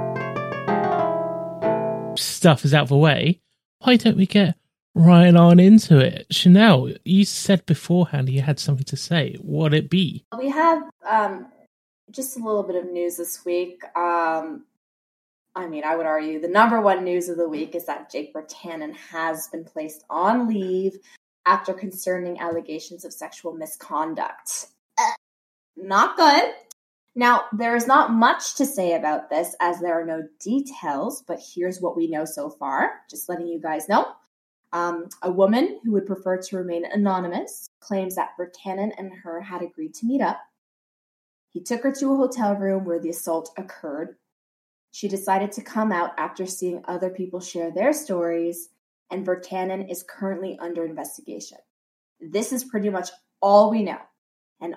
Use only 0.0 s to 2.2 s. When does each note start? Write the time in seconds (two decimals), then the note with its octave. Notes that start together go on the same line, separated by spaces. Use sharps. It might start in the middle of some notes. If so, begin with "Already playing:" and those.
Already playing: C3 F3 A3
0.16 C5 C#5
0.36 D5
0.52 C#5
0.68 F3 G#3 C4 D#4 G4
0.84 F#4
0.92 F4
0.99 E4
1.62 C3 E3 A3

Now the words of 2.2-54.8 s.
stuff is out of the way. Why don't we get right on into it? Chanel, you said beforehand you had something to say. What it be? We have um, just a little bit of news this week. Um, I mean, I would argue the number one news of the week is that Jake Virtanen has been placed on leave after concerning allegations of sexual misconduct. Uh, not good. Now, there is not much to say about this as there are no details, but here's what we know so far. Just letting you guys know. Um, a woman who would prefer to remain anonymous claims that Virtanen and her had agreed to meet up. He took her to a hotel room where the assault occurred. She decided to come out after seeing other people share their stories, and Virtanen is currently under investigation. This is pretty much all we know. And